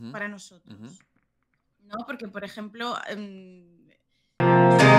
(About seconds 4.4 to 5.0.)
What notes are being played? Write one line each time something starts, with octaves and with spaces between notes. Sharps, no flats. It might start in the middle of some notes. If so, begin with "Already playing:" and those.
Already playing: C3 F3 A#3
C3 D#3 G#3 D#4